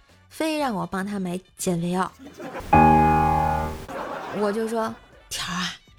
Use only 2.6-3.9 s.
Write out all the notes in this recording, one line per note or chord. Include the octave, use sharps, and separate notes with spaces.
D#2 G#5